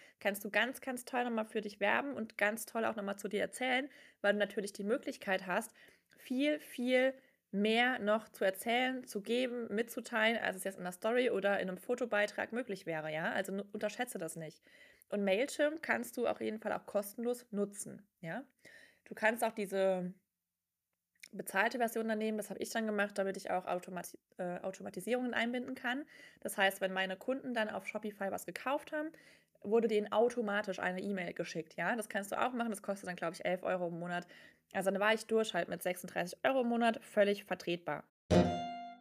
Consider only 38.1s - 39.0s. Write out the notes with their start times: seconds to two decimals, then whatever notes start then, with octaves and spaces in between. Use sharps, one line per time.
38.31 F#2 B2 D#3 F3
38.45 F5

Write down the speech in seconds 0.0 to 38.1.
Kannst du ganz, ganz toll nochmal für dich werben und ganz toll auch nochmal zu dir erzählen, weil du natürlich die Möglichkeit hast, viel, viel mehr noch zu erzählen, zu geben, mitzuteilen, als es jetzt in der Story oder in einem Fotobeitrag möglich wäre, ja? Also unterschätze das nicht. Und Mailchimp kannst du auf jeden Fall auch kostenlos nutzen, ja? Du kannst auch diese bezahlte Version dann nehmen, das habe ich dann gemacht, damit ich auch Automati äh, Automatisierungen einbinden kann. Das heißt, wenn meine Kunden dann auf Shopify was gekauft haben, wurde denen automatisch eine E-Mail geschickt. Ja, das kannst du auch machen. Das kostet dann, glaube ich, 11 Euro im Monat. Also dann war ich durch halt mit 36 Euro im Monat, völlig vertretbar.